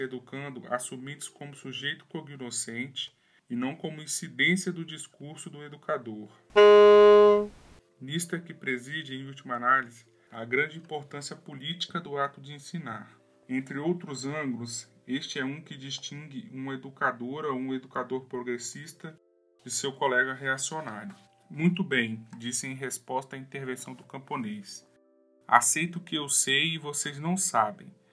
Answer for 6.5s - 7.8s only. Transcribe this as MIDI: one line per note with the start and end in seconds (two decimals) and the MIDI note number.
6.57 7.42 56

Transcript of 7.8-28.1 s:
Nisto é que preside, em última análise, a grande importância política do ato de ensinar. Entre outros ângulos, este é um que distingue uma educadora ou um educador progressista de seu colega reacionário. Muito bem, disse em resposta à intervenção do camponês. Aceito que eu sei e vocês não sabem.